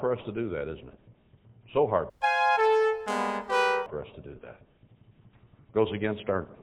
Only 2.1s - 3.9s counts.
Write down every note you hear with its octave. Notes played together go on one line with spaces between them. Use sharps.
C5 F5 G#5
A4
G3 G#3 A#3 B3
G3 G4 G#4 A#4 B4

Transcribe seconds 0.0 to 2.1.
for us to do that, isn't it? So hard